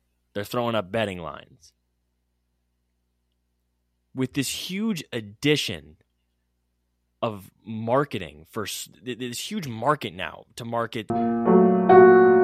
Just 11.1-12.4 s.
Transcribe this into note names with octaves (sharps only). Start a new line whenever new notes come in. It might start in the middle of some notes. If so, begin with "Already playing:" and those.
Already playing: A#2
F#3 A3
A#2 F#4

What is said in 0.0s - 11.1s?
They're throwing up betting lines. With this huge addition of marketing for this huge market now to market